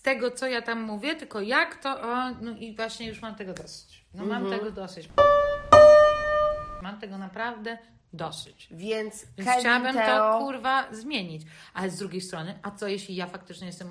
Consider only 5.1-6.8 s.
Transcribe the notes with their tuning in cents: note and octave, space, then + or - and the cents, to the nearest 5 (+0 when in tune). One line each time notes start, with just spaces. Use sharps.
D5 -25
D5 +40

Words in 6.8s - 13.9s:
mam tego naprawdę dosyć. Więc, Więc chciałabym Teo, to kurwa zmienić. Ale z drugiej strony, a co jeśli ja faktycznie jestem